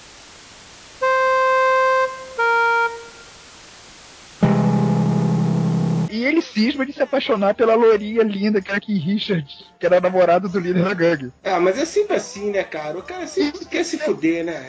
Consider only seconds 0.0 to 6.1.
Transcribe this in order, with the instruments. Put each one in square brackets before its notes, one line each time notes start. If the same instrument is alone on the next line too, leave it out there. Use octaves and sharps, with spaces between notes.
[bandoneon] C5
A#4
[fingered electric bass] C3 E3 G3 G#3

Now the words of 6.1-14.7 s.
E ele cisma de se apaixonar pela lourinha linda, que era Kim Richard, que era a namorada do líder da gangue. Ah, mas é sempre assim, né, cara? O cara sempre quer se fuder, né?